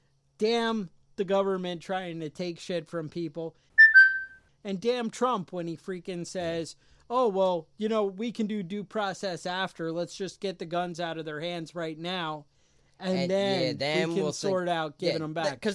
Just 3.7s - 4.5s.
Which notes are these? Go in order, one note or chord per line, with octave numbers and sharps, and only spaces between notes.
A6
G6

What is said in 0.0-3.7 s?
damn the government trying to take shit from people,